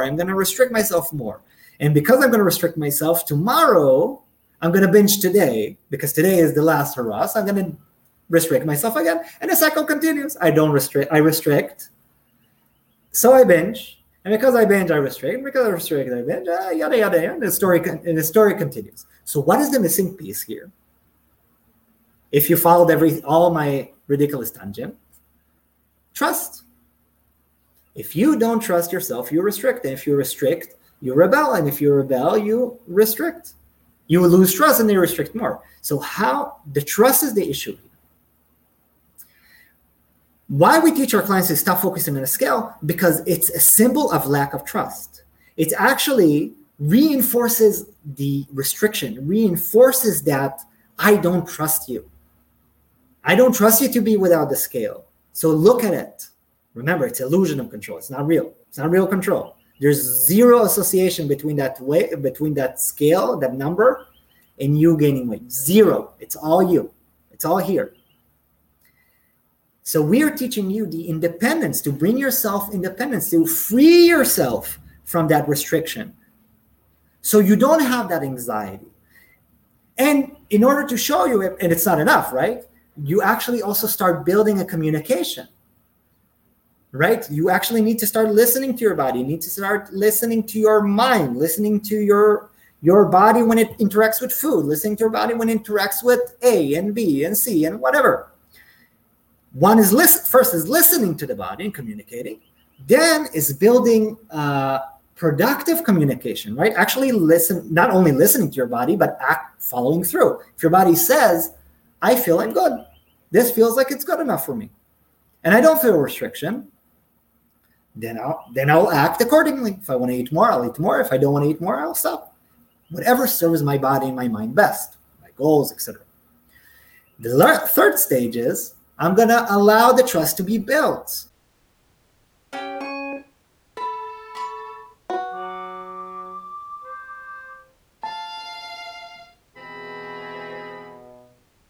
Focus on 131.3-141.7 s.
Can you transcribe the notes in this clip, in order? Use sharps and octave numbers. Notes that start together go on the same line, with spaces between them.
C#4 G4 C#5 G5
C#4 C#5 G#5 C#6
A4 B5
B5 C#6
F#4 B4
F#3 D6
C5
F5 A5
B2 E3 C4 G#4 B5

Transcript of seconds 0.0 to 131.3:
I'm going to restrict myself more. And because I'm going to restrict myself tomorrow, I'm going to binge today because today is the last hurrah. So I'm going to restrict myself again. And the cycle continues. I don't restrict, I restrict. So I binge. And because I binge, I restrict. Because I restrict, I binge. Uh, yada, yada, yada. And the story, and the story continues. So what is the missing piece here? If you followed every all my ridiculous tangent, Trust. If you don't trust yourself, you restrict. And if you restrict, you rebel. And if you rebel, you restrict. You lose trust and they restrict more. So, how the trust is the issue. Why we teach our clients to stop focusing on a scale? Because it's a symbol of lack of trust. It actually reinforces the restriction, reinforces that I don't trust you. I don't trust you to be without the scale. So look at it. Remember, it's illusion of control. It's not real. It's not real control. There's zero association between that weight, between that scale, that number, and you gaining weight. Zero. It's all you. It's all here. So we are teaching you the independence to bring yourself independence, to free yourself from that restriction. So you don't have that anxiety. And in order to show you and it's not enough, right? You actually also start building a communication. Right? You actually need to start listening to your body. You need to start listening to your mind, listening to your your body when it interacts with food, listening to your body when it interacts with A and B and C and whatever. One is listen first is listening to the body and communicating, then is building uh, productive communication, right? Actually, listen, not only listening to your body, but act following through. If your body says, I feel I'm good, this feels like it's good enough for me, and I don't feel restriction, then I'll then I'll act accordingly. If I want to eat more, I'll eat more. If I don't want to eat more, I'll stop. Whatever serves my body and my mind best, my goals, etc. The third stage is I'm going to allow the trust to be built.